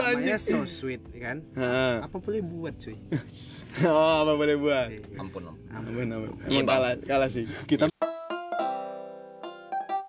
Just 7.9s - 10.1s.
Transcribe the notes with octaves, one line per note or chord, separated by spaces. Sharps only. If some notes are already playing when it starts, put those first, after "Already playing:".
E4 E5
F4 F5
F5
E3 G3 C4 E5
F4 F5
G5
G#5
G4 G5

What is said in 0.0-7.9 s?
Namanya anjing. so sweet, ya kan? Hah. Apa boleh buat cuy? Oh, apa boleh buat? Ampun, ampun. Ampun, ampun. Iya, Emang Bang. kalah, kalah sih. Kita